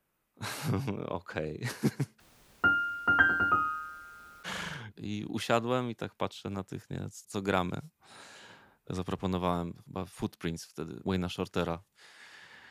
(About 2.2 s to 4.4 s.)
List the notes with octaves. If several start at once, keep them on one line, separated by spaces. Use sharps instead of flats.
F6
F6
G6
F6
F6
D#6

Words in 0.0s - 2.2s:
Okej.